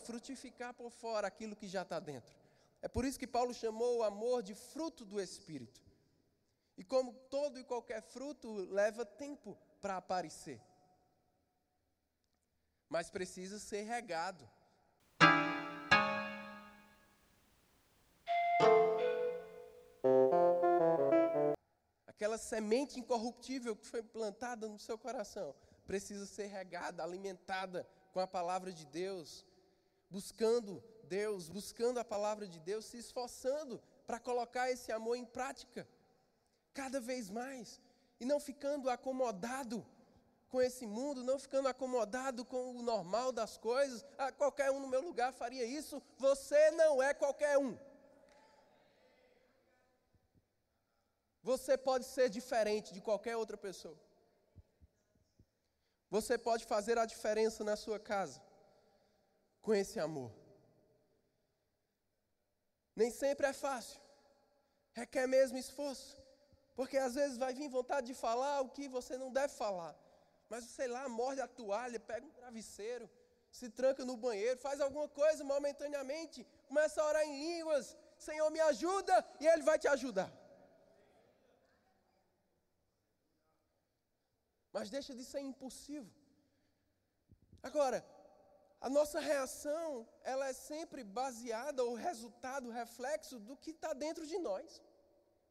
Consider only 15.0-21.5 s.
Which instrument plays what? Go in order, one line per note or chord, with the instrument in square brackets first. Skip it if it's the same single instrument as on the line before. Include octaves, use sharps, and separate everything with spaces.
[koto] D4 E4 G4 G#4 F5
G#3 C#5 G#5 A5
[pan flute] F5
[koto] F3 A3 C4
[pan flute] B4
[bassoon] C3
F3
F4
E3
C#3
E4
D3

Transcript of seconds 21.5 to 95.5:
Aquela semente incorruptível que foi plantada no seu coração precisa ser regada, alimentada com a palavra de Deus, buscando Deus, buscando a palavra de Deus, se esforçando para colocar esse amor em prática, cada vez mais, e não ficando acomodado com esse mundo, não ficando acomodado com o normal das coisas. Ah, qualquer um no meu lugar faria isso. Você não é qualquer um. Você pode ser diferente de qualquer outra pessoa. Você pode fazer a diferença na sua casa com esse amor. Nem sempre é fácil. Requer mesmo esforço. Porque às vezes vai vir vontade de falar o que você não deve falar. Mas sei lá, morde a toalha, pega um travesseiro, se tranca no banheiro, faz alguma coisa momentaneamente, começa a orar em línguas, Senhor me ajuda, e Ele vai te ajudar. Mas deixa de ser impulsivo. Agora, a nossa reação, ela é sempre baseada, o resultado, reflexo do que está dentro de nós.